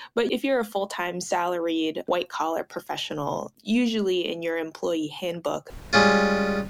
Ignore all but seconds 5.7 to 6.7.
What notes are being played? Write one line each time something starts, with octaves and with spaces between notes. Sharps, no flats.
G3 G#3 C#4 F4